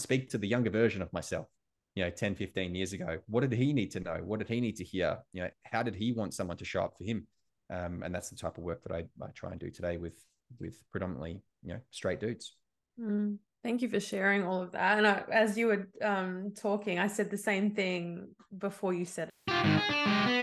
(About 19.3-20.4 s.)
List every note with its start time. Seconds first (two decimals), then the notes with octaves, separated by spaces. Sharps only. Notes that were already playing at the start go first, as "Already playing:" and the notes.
19.48 F4 G4
19.64 G#2 D#3
19.77 G#4
19.89 D4
20.06 G#3 G4
20.26 B3